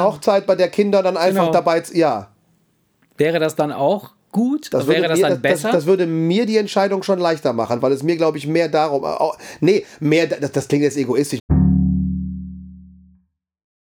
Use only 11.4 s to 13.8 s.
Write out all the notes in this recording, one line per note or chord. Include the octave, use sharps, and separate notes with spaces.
D#2 D3 F#3 C4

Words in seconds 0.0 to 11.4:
Hochzeit, bei der Kinder dann einfach genau. dabei, ja. Wäre das dann auch gut? Das wäre das mir, dann besser? Das, das, würde mir die Entscheidung schon leichter machen, weil es mir, glaube ich, mehr darum. Auch, nee, mehr, das, das, klingt jetzt egoistisch.